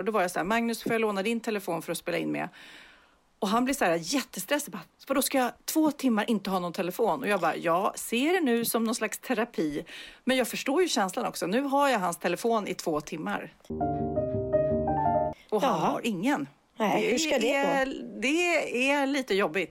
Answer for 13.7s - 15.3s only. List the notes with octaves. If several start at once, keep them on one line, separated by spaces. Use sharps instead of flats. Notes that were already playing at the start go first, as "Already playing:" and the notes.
Already playing: D#2
D3 F5
D#2
C3 D#5
C2
D3 D#5
D#2
D3 G5
A5
D#2 F5
D#5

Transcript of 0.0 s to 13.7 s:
Och då var jag så här, Magnus får jag låna din telefon för att spela in med? Och han blir så här jättestressad. Bara, Vadå, ska jag två timmar inte ha någon telefon? Och jag bara, jag ser det nu som någon slags terapi. Men jag förstår ju känslan också. Nu har jag hans telefon i två timmar.